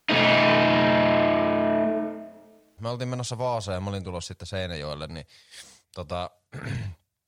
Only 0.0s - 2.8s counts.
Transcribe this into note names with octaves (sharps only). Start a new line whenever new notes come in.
A3 D#4